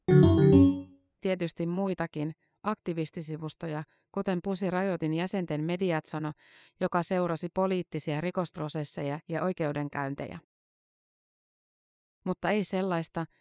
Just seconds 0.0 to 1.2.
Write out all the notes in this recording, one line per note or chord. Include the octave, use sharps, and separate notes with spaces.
D3 F#3 F#4
F#2 E4
D3 F#3 G4
F#2 C#4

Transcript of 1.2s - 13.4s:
tietysti muitakin, aktivistisivustoja, kuten Pusi Rajoitin jäsenten Mediatsono, joka seurasi poliittisia rikosprosesseja ja oikeudenkäyntejä mutta ei sellaista,